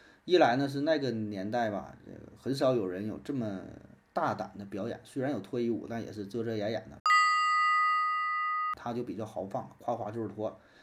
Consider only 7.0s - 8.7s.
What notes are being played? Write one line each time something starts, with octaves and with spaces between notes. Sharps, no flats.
D#6 B6